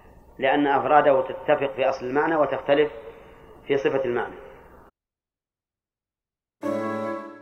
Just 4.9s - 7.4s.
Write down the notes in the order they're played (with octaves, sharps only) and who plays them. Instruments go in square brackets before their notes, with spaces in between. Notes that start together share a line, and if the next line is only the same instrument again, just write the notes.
[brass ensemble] A2 G#3 [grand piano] D4 [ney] E4 [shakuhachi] C#5